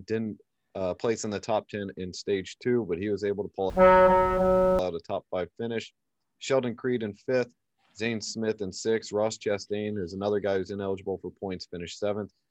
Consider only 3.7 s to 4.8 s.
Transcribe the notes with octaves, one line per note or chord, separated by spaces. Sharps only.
F#3
F#3
F#3